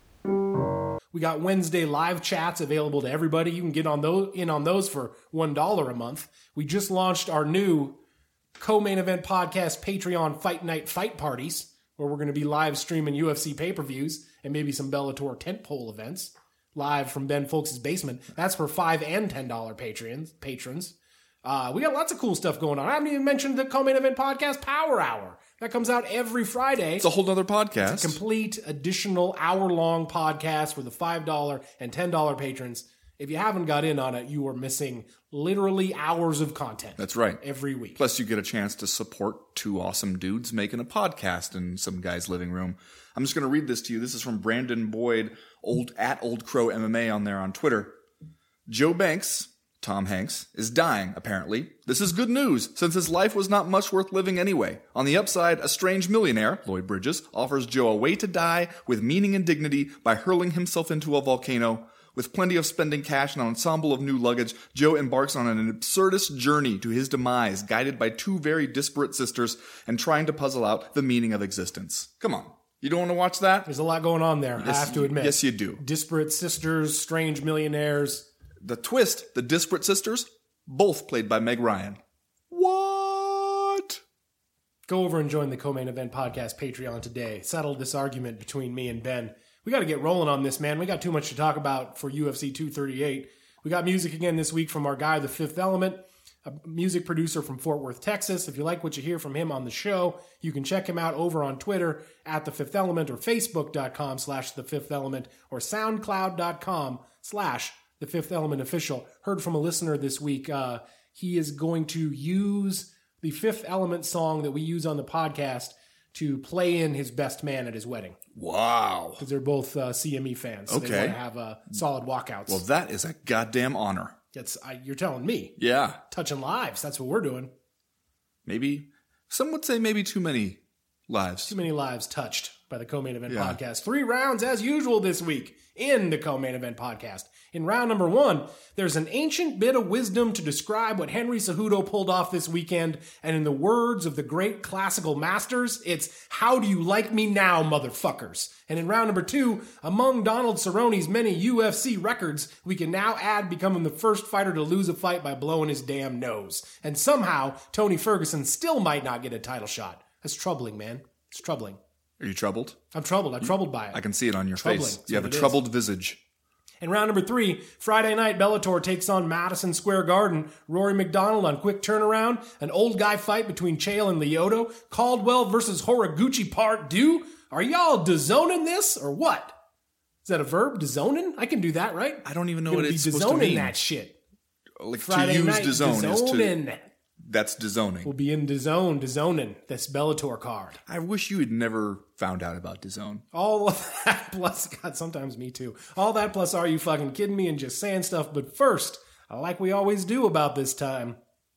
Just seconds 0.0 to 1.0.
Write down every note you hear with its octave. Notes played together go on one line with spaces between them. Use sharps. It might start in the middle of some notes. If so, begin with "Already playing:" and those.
G3
F#1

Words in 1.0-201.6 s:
We got Wednesday live chats available to everybody. You can get on those in on those for one dollar a month. We just launched our new co-main event podcast Patreon Fight Night Fight Parties, where we're going to be live streaming UFC pay-per-views and maybe some Bellator tentpole events live from Ben Fowlkes' basement. That's for five and ten dollar patrons. Patrons. Uh, we got lots of cool stuff going on. I haven't even mentioned the co-main event podcast Power Hour. That comes out every Friday. It's a whole nother podcast. complete additional hour long podcast for the $5 and $10 patrons. If you haven't got in on it, you are missing literally hours of content That's right. every week. Plus, you get a chance to support two awesome dudes making a podcast in some guy's living room. I'm just going to read this to you. This is from Brandon Boyd, old at Old Crow MMA on there on Twitter. Joe Banks, Tom Hanks, is dying, apparently. This is good news, since his life was not much worth living anyway. On the upside, a strange millionaire, Lloyd Bridges, offers Joe a way to die with meaning and dignity by hurling himself into a volcano. With plenty of spending cash and an ensemble of new luggage, Joe embarks on an absurdist journey to his demise, guided by two very disparate sisters and trying to puzzle out the meaning of existence. Come on. You don't want to watch that? There's a lot going on there, I have to admit. Yes, you do. Disparate sisters, strange millionaires. The twist, the disparate sisters, both played by Meg Ryan. What? Go over and join the co-main event podcast Patreon today. Settle this argument between me and Ben. We got to get rolling on this, man. We got too much to talk about for UFC 238. We got music again this week from our guy, The Fifth Element, a music producer from Fort Worth, Texas. If you like what you hear from him on the show, you can check him out over on Twitter at The Fifth Element or Facebook.com slash The Fifth Element or SoundCloud.com slash The Fifth Element Official. Heard from a listener this week. Uh, he is going to use the Fifth Element song that we use on the podcast to play in his best man at his wedding Wow. because they're both uh, CME fans. So They Okay. want to have uh, solid walkouts. Well, that is a goddamn honor. That's I, you're telling me Yeah. touching lives. That's what we're doing. Maybe, some would say maybe too many lives. Too many lives touched by the co-main event Yeah. podcast. Three rounds as usual this week in the co-main event podcast. In round number one, there's an ancient bit of wisdom to describe what Henry Cejudo pulled off this weekend, and in the words of the great classical masters, it's "How do you like me now, motherfuckers?" And in round number two, among Donald Cerrone's many UFC records, we can now add becoming the first fighter to lose a fight by blowing his damn nose. And somehow, Tony Ferguson still might not get a title shot. That's troubling, man. It's troubling. Are you troubled? I'm troubled. I'm troubled by it. I can see it on your Troubling. face. You have a it is. troubled visage. In round number three, Friday night, Bellator takes on Madison Square Garden. Rory MacDonald on quick turnaround. An old guy fight between Chael and Lyoto. Caldwell versus Horiguchi part two. Are y'all DAZNing this or what? Is that a verb? DAZNing? I can do that, right? I don't even know what it's supposed to mean. that shit. Like Friday to use night, DAZN is to. That's DAZNing. We'll be in DAZN, DAZNing this Bellator card. I wish you had never found out about DAZN. All of that plus, God, sometimes me too. All that plus, are you fucking kidding me and just saying stuff? But first, like we always do about this time,